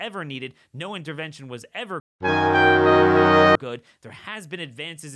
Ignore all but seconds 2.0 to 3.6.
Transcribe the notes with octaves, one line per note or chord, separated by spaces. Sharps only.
F#2 D#3 F#3 G#5
G5
D#5
D#5